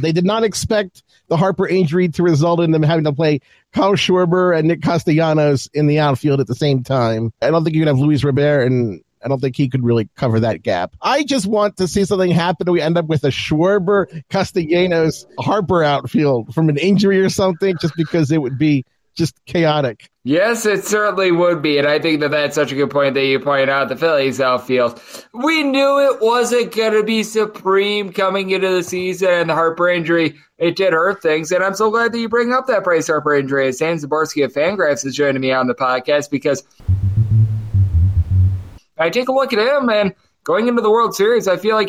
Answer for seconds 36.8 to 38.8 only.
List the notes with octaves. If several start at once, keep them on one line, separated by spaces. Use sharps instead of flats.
F#2
G2
A2
A2
G2
E2
F#2
E2
F#2